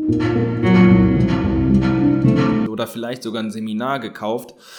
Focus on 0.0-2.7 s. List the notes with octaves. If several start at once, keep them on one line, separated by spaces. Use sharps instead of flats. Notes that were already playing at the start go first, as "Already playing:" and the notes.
Already playing: D#4
A#2
A#3
A#2 F#3
C2
C3
C2
G3
D4
C3 A3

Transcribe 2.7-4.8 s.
oder vielleicht sogar ein Seminar gekauft,